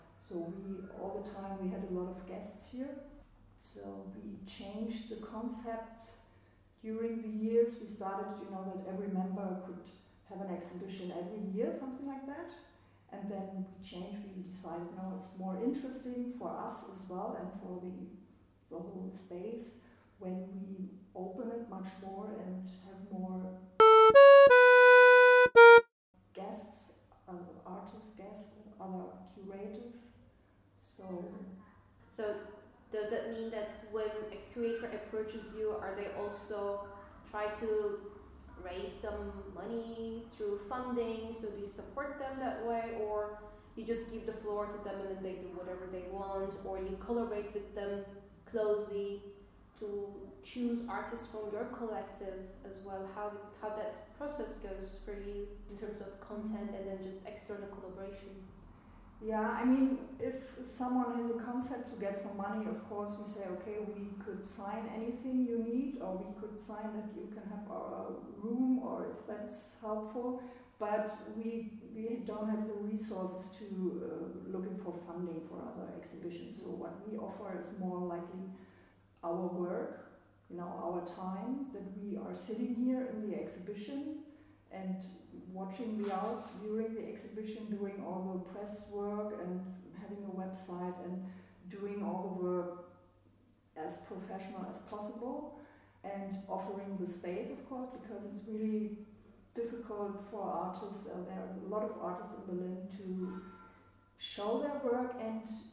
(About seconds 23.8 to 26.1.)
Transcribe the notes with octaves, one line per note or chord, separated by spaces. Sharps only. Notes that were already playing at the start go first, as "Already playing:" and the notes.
Already playing: A4
C#5
B4
A#4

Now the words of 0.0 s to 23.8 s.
So we all the time we had a lot of guests here. So we changed the concepts during the years. We started, you know, that every member could have an exhibition every year, something like that. And then we changed, we decided no, it's more interesting for us as well and for the, the whole space when we open it much more and have more